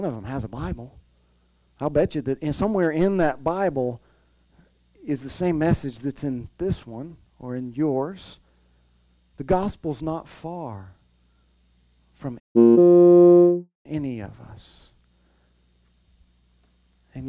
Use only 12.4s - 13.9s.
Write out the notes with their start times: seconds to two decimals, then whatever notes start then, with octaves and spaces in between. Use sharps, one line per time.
12.56 A#2
12.77 F3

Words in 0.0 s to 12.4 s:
of them has a Bible. I'll bet you that in, somewhere in that Bible is the same message that's in this one or in yours. The gospel's not far from